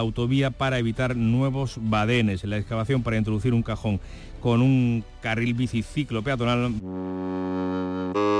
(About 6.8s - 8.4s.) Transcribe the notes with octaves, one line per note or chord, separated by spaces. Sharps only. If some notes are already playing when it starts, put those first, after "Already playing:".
Already playing: F#2
G#2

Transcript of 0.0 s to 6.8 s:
autovía para evitar nuevos badenes. En la excavación para introducir un cajón con un carril biciciclo peatonal